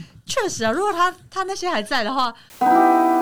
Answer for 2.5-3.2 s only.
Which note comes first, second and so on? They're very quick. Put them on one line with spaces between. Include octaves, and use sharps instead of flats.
B3 D#4 E4 G4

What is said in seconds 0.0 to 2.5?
确实啊，如果他他那些还在的话，